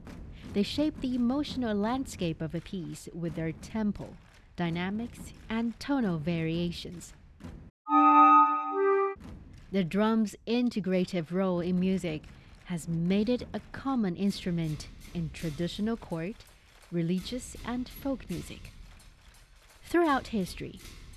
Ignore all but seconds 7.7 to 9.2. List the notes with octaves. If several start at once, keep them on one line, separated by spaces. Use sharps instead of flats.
D4 G5 A5 D#6
G4